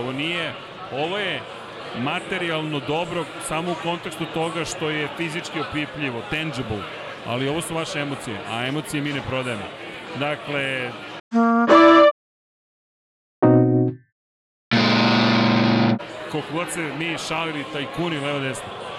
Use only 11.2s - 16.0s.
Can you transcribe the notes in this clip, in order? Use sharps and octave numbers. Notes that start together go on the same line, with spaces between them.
A#3
E4 D5
B2 C4 D#4 F#4
A#2 G#3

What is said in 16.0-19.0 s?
koliko god se mi šalili tajkuni levo desno.